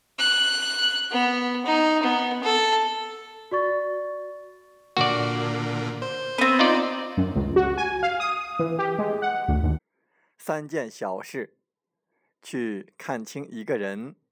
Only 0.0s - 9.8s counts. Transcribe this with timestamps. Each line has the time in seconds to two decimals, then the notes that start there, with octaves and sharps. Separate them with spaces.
0.19 F#6
1.11 B3
1.66 D#4
2.03 B3
2.43 A4
3.51 F#4 D5 C#6 A6
4.97 A#2 D3 A#3 F#4 D5
6.02 C5
6.38 B3 C4
6.59 D#4 F4 D5
7.17 F#2
7.35 C#2
7.56 F#4
7.77 G#5
8.03 F5
8.20 D#6
8.59 E3
8.79 G4
8.98 G#3
9.22 F#5
9.48 D2
9.63 D#2